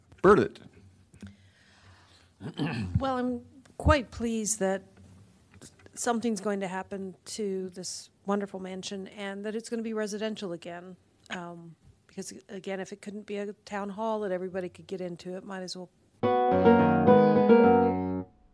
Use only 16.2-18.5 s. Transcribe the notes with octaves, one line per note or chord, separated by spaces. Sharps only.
B3 F#4
F#2
A#3 A#4
D#3
G#3 B3 B4
B3
A#3 A#4
F#2